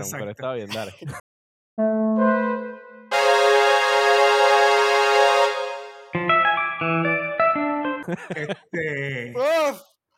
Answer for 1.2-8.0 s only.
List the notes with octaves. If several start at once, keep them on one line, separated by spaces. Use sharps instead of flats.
A3
B4 C5
G#4 C5 C#5 F5 G#5 A#5
F3
E5
G#5
D6
E3
D5
E5
D4
C5